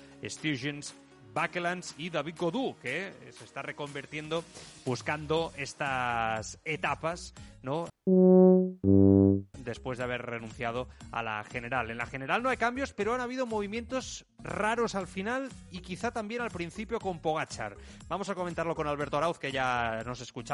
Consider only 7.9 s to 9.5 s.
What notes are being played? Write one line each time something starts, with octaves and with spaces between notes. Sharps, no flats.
F#3
G2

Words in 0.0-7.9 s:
Stuygens, Bakelans y David Godú, que se está reconvirtiendo buscando estas etapas, ¿no?